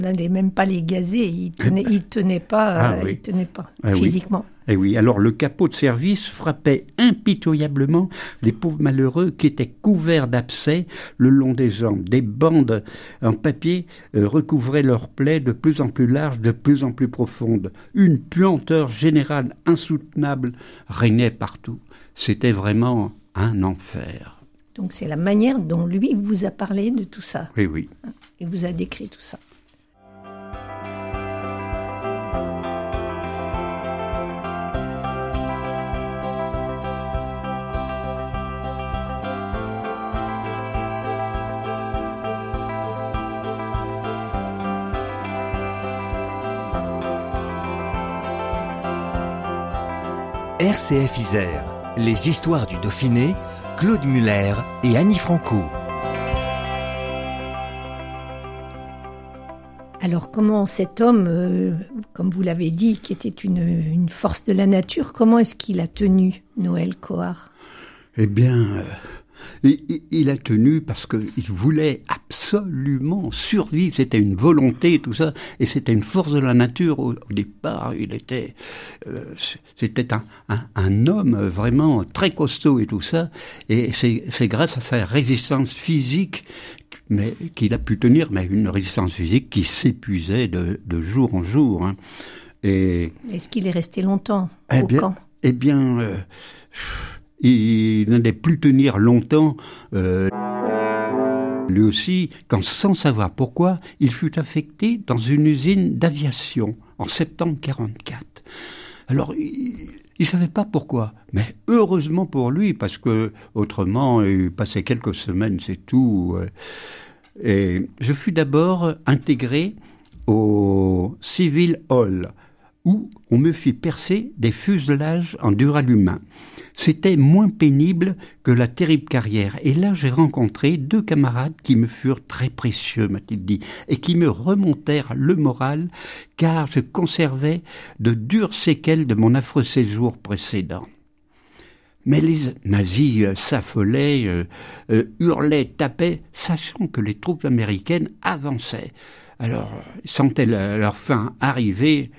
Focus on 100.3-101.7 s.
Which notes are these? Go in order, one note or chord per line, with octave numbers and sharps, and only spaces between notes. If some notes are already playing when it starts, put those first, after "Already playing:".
Already playing: B2 G#3 E4
A2 B3
A2 C3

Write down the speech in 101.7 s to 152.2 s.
lui aussi, quand sans savoir pourquoi, il fut affecté dans une usine d'aviation en septembre 44. Alors, il ne savait pas pourquoi, mais heureusement pour lui, parce que autrement, il passait quelques semaines, c'est tout. Et je fus d'abord intégré au Civil Hall, où on me fit percer des fuselages en duralumin. C'était moins pénible que la terrible carrière. Et là, j'ai rencontré deux camarades qui me furent très précieux, m'a-t-il dit, et qui me remontèrent le moral, car je conservais de dures séquelles de mon affreux séjour précédent. Mais les nazis euh, s'affolaient, euh, euh, hurlaient, tapaient, sachant que les troupes américaines avançaient. Alors, sentaient la, leur fin arriver,